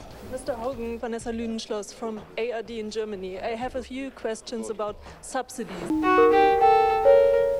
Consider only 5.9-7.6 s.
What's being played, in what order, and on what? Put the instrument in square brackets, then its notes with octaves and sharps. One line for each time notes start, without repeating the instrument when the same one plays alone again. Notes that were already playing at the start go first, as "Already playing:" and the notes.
Already playing: [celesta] D#4
[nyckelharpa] F#4
[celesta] A#4
[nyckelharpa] G4
[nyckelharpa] A4 [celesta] G5
[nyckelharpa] A#4 [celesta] C#5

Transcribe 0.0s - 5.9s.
Mr. Hogan, Vanessa Lünenschloss from ARD in Germany. I have a few questions about subsidies.